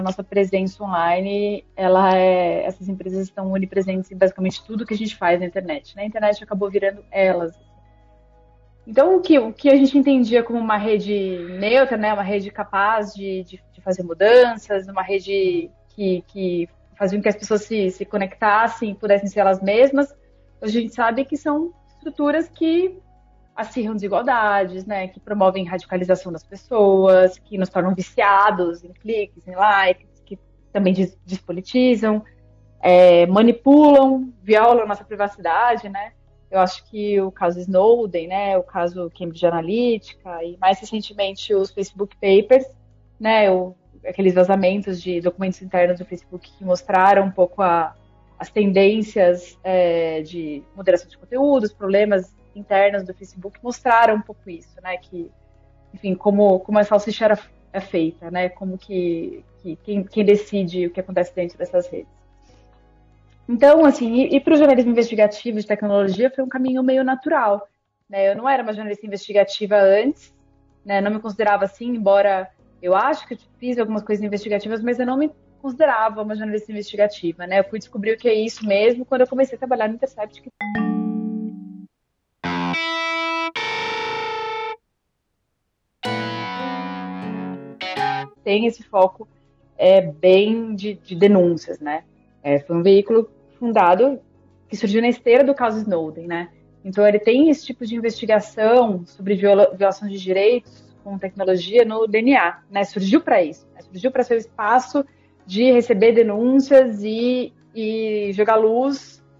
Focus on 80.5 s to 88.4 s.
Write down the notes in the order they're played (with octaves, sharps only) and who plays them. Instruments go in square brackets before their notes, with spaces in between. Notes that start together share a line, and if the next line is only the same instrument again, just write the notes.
[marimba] G#3
[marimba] F#3 D4 [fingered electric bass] A3
[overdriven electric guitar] F2
E4
A4 A#4
[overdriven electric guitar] F#2 F#5 [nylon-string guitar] A#2 A3 E4 [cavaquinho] B4
[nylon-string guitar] B3 C4
C#3 F#3 A3
[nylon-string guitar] D#4 [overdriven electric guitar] C#5 F#5
[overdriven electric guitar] C#3 [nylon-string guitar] G#4 [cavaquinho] G5 G#5